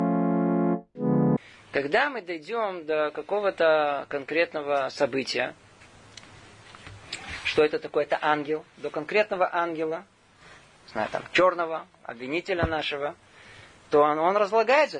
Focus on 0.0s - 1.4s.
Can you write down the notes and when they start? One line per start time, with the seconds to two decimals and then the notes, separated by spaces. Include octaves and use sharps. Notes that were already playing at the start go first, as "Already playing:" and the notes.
Already playing: F3 A3 C#4 F4
0.97 D3 F3 G#3 B3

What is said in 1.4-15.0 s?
Когда мы дойдем до какого-то конкретного события, что это такое, это ангел, до конкретного ангела, знаю, там, черного, обвинителя нашего, то он, он разлагается